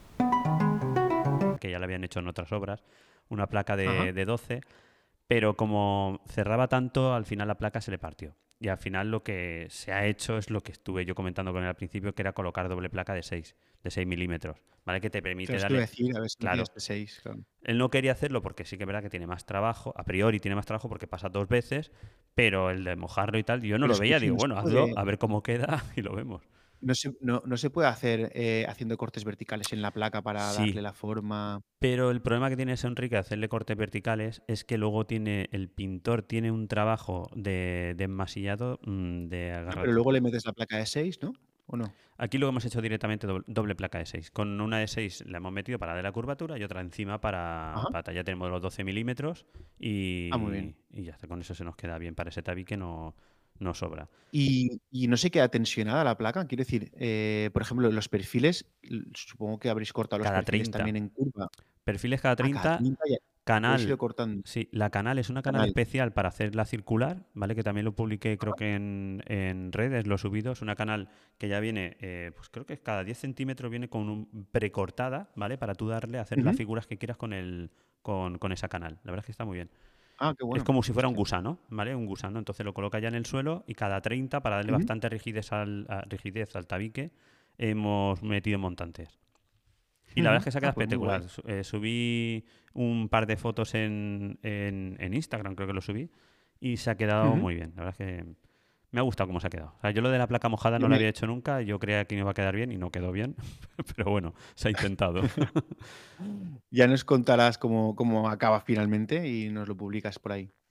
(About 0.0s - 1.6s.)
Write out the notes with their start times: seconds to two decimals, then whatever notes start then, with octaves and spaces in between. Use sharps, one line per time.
0.20 B3
0.32 B5
0.45 D#3
0.60 G#3
0.81 C3
0.96 F#4
1.10 E4
1.25 C#3
1.41 G3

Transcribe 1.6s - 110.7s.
que ya la habían hecho en otras obras. Una placa de, de 12. Pero como cerraba tanto, al final la placa se le partió. Y al final lo que se ha hecho es lo que estuve yo comentando con él al principio, que era colocar doble placa de 6, de 6 milímetros, ¿vale? Que te permite darle... decir, a ver si Claro. claro. 6. Claro. Él no quería hacerlo porque sí que es verdad que tiene más trabajo, a priori tiene más trabajo porque pasa dos veces, pero el de mojarlo y tal, yo no Pero lo veía, digo, bueno, hazlo, a ver cómo queda y lo vemos. No se, no, no se puede hacer eh, haciendo cortes verticales en la placa para Sí. darle la forma. Pero el problema que tiene ese Enrique de hacerle cortes verticales es que luego tiene, el pintor tiene un trabajo de, de enmasillado mm, de Ah, agarrar. pero luego le metes la placa de 6, ¿no? ¿O no? Aquí lo hemos hecho directamente doble, doble placa de 6. Con una de 6 la hemos metido para dar la curvatura y otra encima para, para ya tenemos los 12 milímetros y, Ah, muy bien. y ya está. Con eso se nos queda bien para ese tabique, no, no sobra. Y, y no se queda tensionada la placa. Quiero decir, eh, por ejemplo, los perfiles, supongo que habréis cortado los Cada perfiles 30. también en curva. Perfiles cada Ah, cada 30, 30 ya- canal. cortando. Sí, la canal es una canal, Canal. especial para hacerla circular, ¿vale? Que también lo publiqué creo que en, en redes, lo he subido. Es una canal que ya viene, eh, pues creo que cada 10 centímetros viene con un precortada, ¿vale? Para tú darle, hacer las figuras que quieras con, el, con, con esa canal. La verdad es que está muy bien. Ah, qué bueno. es como si fuera un gusano, ¿vale? Un gusano. Entonces lo coloca ya en el suelo y cada 30, para darle bastante rigidez al, a- rigidez al tabique, hemos metido montantes. Y la verdad es que se ha Ujú. quedado Ah, pues espectacular. eh, subí un par de fotos en, en- en Instagram, creo que lo subí, y se ha quedado muy bien. La verdad es que me ha gustado cómo se ha quedado. O sea, yo lo de la placa mojada no lo había hecho nunca, yo creía que me iba a quedar bien y no quedó bien, pero bueno, se ha intentado. Ya nos contarás cómo, cómo acaba finalmente y nos lo publicas por ahí.